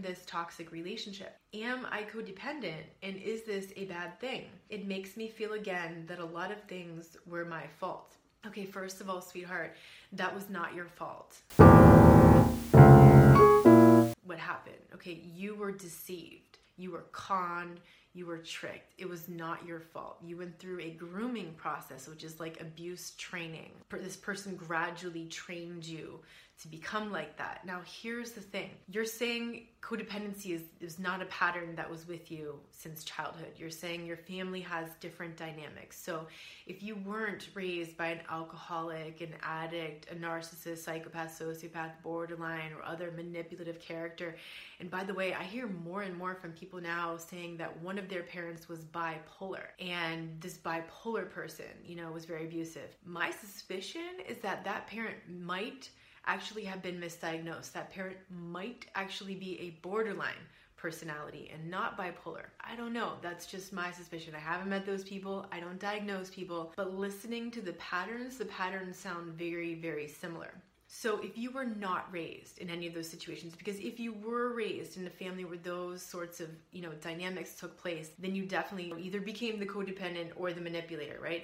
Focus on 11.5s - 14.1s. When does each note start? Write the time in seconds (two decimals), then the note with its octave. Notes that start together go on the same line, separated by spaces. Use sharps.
11.59 D#1 G#1 E2 D6
12.74 F1 C#2
13.35 G#4 C#6
13.65 A#2 E4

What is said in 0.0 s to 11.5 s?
this toxic relationship. Am I codependent and is this a bad thing? It makes me feel again that a lot of things were my fault. Okay, first of all, sweetheart, that was not your fault.